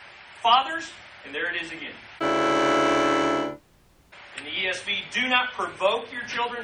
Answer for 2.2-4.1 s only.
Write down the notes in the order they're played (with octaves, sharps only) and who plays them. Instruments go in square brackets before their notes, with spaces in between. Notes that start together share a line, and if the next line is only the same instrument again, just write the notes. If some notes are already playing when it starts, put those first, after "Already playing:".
[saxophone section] D2 C#3 D4 E4